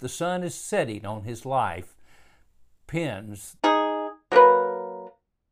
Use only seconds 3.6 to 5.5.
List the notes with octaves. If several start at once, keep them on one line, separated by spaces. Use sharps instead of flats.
D#4 G#4
F#3 A#3 A#4 B4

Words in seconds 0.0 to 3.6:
the sun is setting on his life, pens